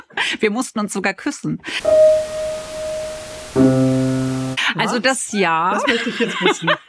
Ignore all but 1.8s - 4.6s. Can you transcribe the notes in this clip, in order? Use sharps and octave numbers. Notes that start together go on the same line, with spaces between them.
D#5
C3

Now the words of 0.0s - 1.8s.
Wir mussten uns sogar küssen.